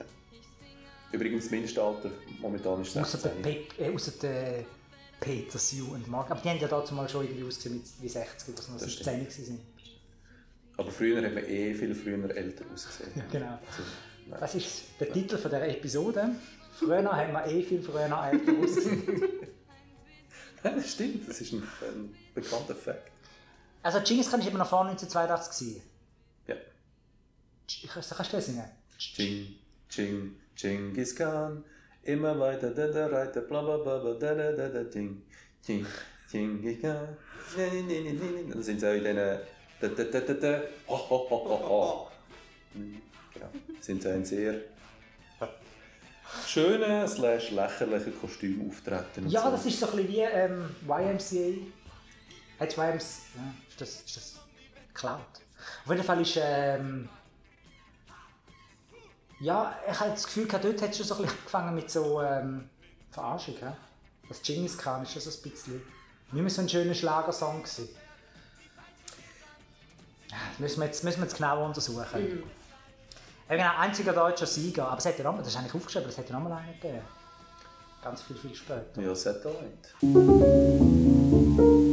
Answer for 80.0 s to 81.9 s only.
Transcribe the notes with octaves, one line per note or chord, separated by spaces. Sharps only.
C#3
F#4
D2 G4
C#5
C#3
E2
C#3
D2
D3 A#4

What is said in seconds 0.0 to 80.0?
Ja. Übrigens, das Mindestalter momentan ist Außer der, 16. Pep, äh, ausser der Peter, Sue und Mark. Aber die haben ja dazu mal schon irgendwie ausgesehen wie 60, was noch Das 17 waren. Aber früher hat man eh viel früher älter ausgesehen. Ja, genau. Also. Das ist der Titel von dieser Episode. Früher haben wir eh viel früher älter ausgesehen. Nein, das stimmt, das ist ein, ein bekannter Fakt. Also Genghis Khan war immer noch vor 1982. gewesen. Ja. Ich, kannst du das singen? Ching, Ching, Genghis Khan, immer weiter, da, da, reiter, bla, bla, bla, bla, da, da, da, da, Ching, Ching, Genghis Khan, ne, ne, ne, ne, ne. Dann sind sie auch in diesen, da, da, da, da, da, ho, ho, ho, ho, ho. Genau, sind sie auch in sehr schönen, slash lächerlichen Kostüm auftreten. Ja, so. das ist so ein bisschen wie ähm, YMCA. Hat YMCA... Ja, ist das, ist das geklaut? Auf jeden Fall ist... Ähm, ja, ich habe das Gefühl, dort hat es schon so ein bisschen angefangen mit so ähm, Verarschung. He? Das Genghis Khan ist schon so ein bisschen... Nicht mehr so ein schöner Schlagersong gewesen. Das müssen wir jetzt, müssen wir jetzt genauer untersuchen. Ja, genau, einziger deutscher Sieger. Aber es hat ja noch, das ist eigentlich aufgeschrieben, es hat ja noch mal einen gegeben. Ganz viel, viel später. Ja, Satellite.